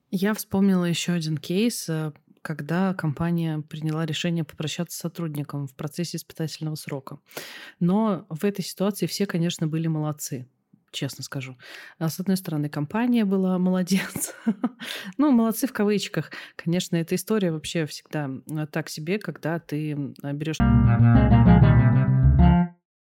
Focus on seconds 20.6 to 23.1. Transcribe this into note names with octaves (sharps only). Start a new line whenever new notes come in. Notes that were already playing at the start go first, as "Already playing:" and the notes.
Already playing: C2 G3 A#3
A#2
A#2
A#2
C2 G#3 C4
A#2 G3 A#3
C2 F3 G#3
A#2 D#3 G3
C3
C3
C3
C#2
C#2 F3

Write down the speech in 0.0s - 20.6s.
Я вспомнила еще один кейс когда компания приняла решение попрощаться с сотрудником в процессе испытательного срока. Но в этой ситуации все, конечно, были молодцы честно скажу. А с одной стороны, компания была молодец. ну, молодцы в кавычках. Конечно, эта история вообще всегда э, так себе, когда ты берешь